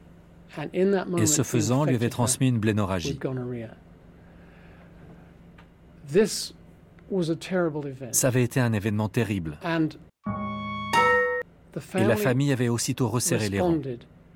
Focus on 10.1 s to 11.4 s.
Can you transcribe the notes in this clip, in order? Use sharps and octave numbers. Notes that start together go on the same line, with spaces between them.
D#2 A2 G#3 C#6
B4 A#5 E6 C#7